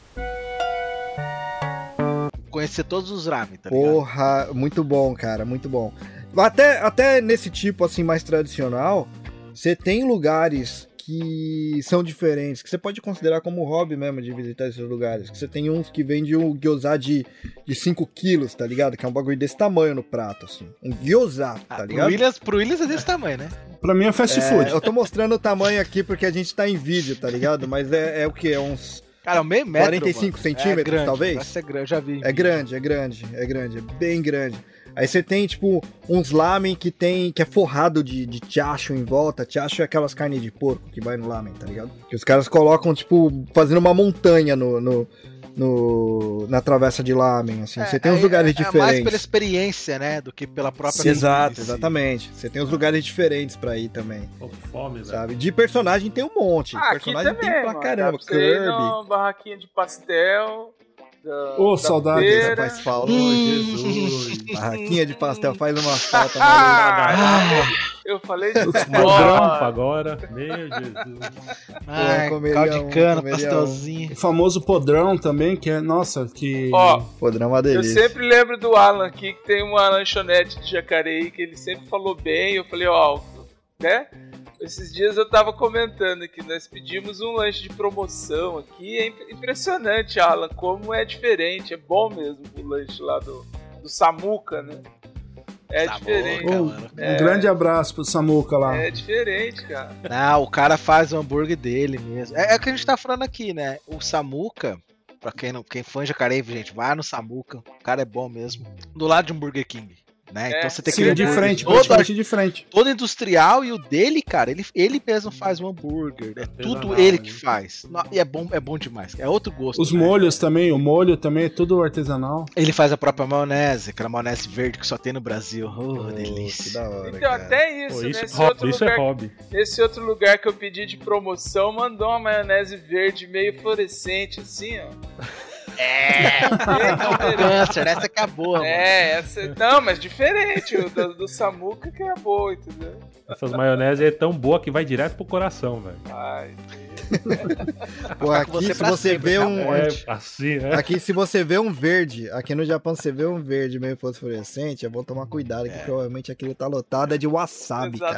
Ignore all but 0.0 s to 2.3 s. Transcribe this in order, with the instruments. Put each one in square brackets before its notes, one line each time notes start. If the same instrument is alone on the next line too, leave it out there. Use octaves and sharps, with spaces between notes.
[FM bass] G#1 [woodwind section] B4 F#5
[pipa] F5
[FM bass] D3 [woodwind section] D5 F#5 A#5
[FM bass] D3 [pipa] C#4
[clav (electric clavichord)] D3 [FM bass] B3 [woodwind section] G4 D6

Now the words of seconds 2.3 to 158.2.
Conhecer todos os ramen, tá ligado? Porra, muito bom, cara, muito bom. Até, até nesse tipo assim mais tradicional, você tem lugares que são diferentes, que você pode considerar como hobby mesmo de visitar esses lugares. Que você tem uns que vendem um gyoza de, de 5 quilos, tá ligado? Que é um bagulho desse tamanho no prato, assim. Um gyoza, Ah, tá pro, ligado? Williams, pro Williams é desse tamanho, né? Pra mim é fast É, food. eu tô mostrando o tamanho aqui porque a gente tá em vídeo, tá ligado? Mas é, é o que? É uns. Cara, um meio metro. 45 mano. centímetros, é grande, talvez? Ser grande, já vi. É grande, é grande, é grande, é bem grande. Aí você tem, tipo, uns lamen que tem. que é forrado de, de chacho em volta. Chacho é aquelas carnes de porco que vai no lamen, tá ligado? Que os caras colocam, tipo, fazendo uma montanha no. no, no- na travessa de lamen, assim. Você tem uns lugares é, É diferentes. mais pela experiência, né? Do que pela própria Sim, Exato, exatamente. Você tem uns lugares diferentes pra ir também, com fome, velho. sabe? De personagem tem um monte. Ah, aqui personagem também, tem pra mano. caramba. Pra Kirby. barraquinha de pastel. Da, Ô, da saudades, feira. Faz falta. Ô, Hum. Jesus. Barraquinha de pastel faz uma falta. Ah, eu falei de grampa agora. Meu Jesus. Ai, comeria um, de cana, um. pastelzinho. O famoso podrão também, que é, nossa, que. Ó, Podrão é uma Eu delícia. sempre lembro do Alan aqui, que tem uma lanchonete de Jacareí, que ele sempre falou bem. Eu falei, ó, né? Esses dias eu tava comentando que nós pedimos um lanche de promoção aqui. É imp- impressionante, Alan, como é diferente. É bom mesmo o lanche lá do, do Samuca, né? É Samuca, diferente. Ô, mano. um grande abraço pro Samuca lá. É diferente, cara. Não, o cara faz o hambúrguer dele mesmo. É, é o que a gente tá falando aqui, né? O Samuca, pra quem não quem fã de Jacareí, gente, vai no Samuca. O cara é bom mesmo. Do lado de um Burger King. Né? É. Então você tem Sim, que de frente, todo, de frente. todo industrial e o dele, cara, ele, ele mesmo faz o hambúrguer. É tudo ele né? que faz. E é bom, é bom demais. É outro gosto. Os né? molhos também, o molho também é tudo artesanal. Ele faz a própria maionese, aquela maionese verde que só tem no Brasil. Oh, que delícia. da hora, Então, cara. até isso, Pô, isso, nesse, é hobby, outro isso lugar, é hobby. nesse outro lugar que eu pedi de promoção, mandou uma maionese verde meio fluorescente, assim, ó. É, Bem câncer, essa que é a boa, mano. É, essa. Não, mas diferente. O do, do Samuca que é boa, entendeu? Essas maionese é tão boa que vai direto pro coração, velho. Ai, Pô, aqui você se você sempre, vê tá um. É assim, né? Aqui, se você vê um verde, aqui no Japão, você vê um verde meio fosforescente, é bom tomar cuidado, que provavelmente aquilo tá lotado é de wasabi, cara.